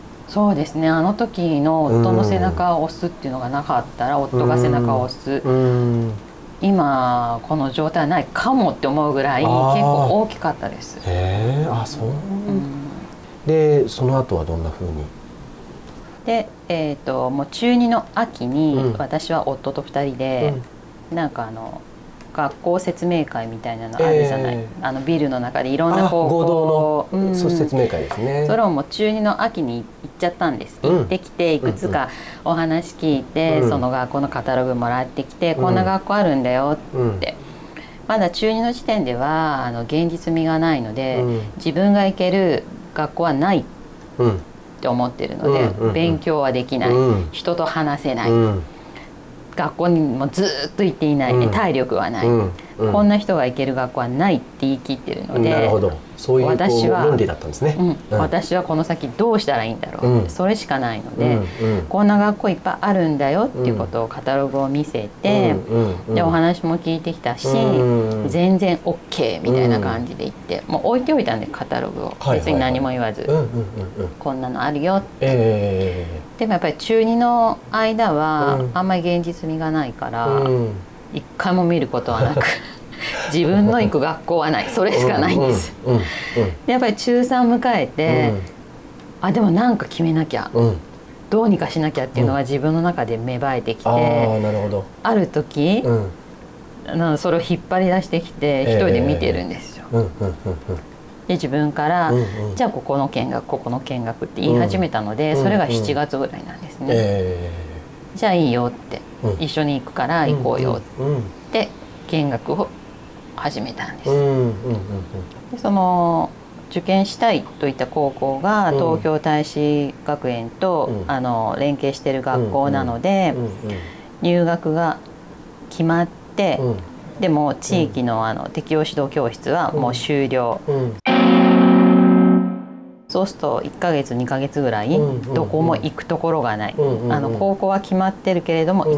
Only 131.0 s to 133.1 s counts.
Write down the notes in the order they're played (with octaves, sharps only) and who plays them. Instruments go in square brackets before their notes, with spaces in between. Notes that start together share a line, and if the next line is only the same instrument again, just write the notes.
[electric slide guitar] F#3 A#3 C4 G5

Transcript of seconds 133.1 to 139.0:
そうすると1ヶ月2ヶ月ぐらい どこも行くところがない、あの高校は決まってるけれどもうん。